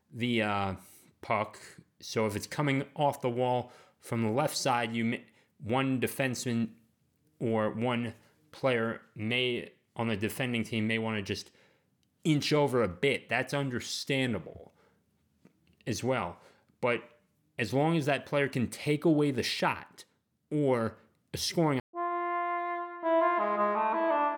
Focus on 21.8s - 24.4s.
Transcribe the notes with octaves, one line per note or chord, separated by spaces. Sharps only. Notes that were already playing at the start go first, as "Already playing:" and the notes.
F4
E4
F4
G#3
G#3
A3
E4
D4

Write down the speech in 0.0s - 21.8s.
the uh, puck. So if it's coming off the wall from the left side, you one defenseman or one player may on the defending team may want to just inch over a bit. That's understandable as well. But as long as that player can take away the shot or a scoring